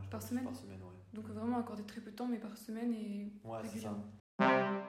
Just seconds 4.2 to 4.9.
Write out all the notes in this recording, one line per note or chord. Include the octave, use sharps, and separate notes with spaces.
C3 G3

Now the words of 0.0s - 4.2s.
Par semaine? Par semaine, ouais. Donc vraiment accorder très peu de temps, mais par semaine et Ouais, c'est ça.